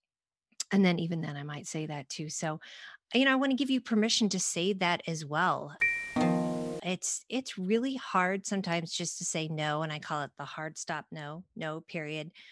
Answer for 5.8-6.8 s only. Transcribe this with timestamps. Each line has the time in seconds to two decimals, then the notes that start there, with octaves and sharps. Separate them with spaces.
5.81 A#6 D7
6.16 D#3 F3 B3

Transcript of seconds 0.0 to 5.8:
And then even then I might say that too. So, you know, I want to give you permission to say that as well.